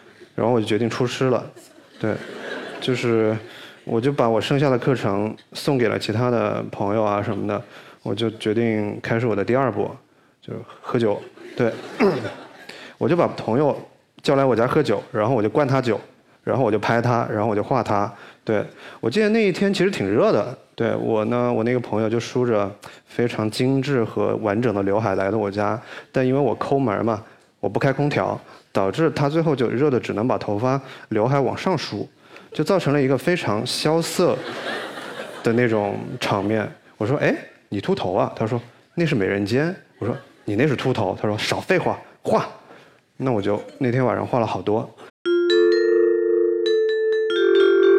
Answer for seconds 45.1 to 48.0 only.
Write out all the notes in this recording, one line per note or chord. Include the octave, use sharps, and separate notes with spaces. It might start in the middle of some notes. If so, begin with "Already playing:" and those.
F4
A4
A#4
A4
A4
A4
F4
G4
G4
F4
G4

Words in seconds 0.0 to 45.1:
然后我就决定出师了，对，就是我就把我剩下的课程送给了其他的朋友啊什么的，我就决定开始我的第二步，就是喝酒，对，我就把朋友叫来我家喝酒，然后我就灌他酒，然后我就拍他，然后我就画他，对我记得那一天其实挺热的。对我呢，我那个朋友就梳着非常精致和完整的刘海来的我家，但因为我抠门嘛，我不开空调，导致他最后就热的只能把头发刘海往上梳，就造成了一个非常萧瑟的那种场面。我说：“哎，你秃头啊？”他说：“那是美人尖。”我说：“你那是秃头。”他说：“少废话，画。”那我就那天晚上画了好多，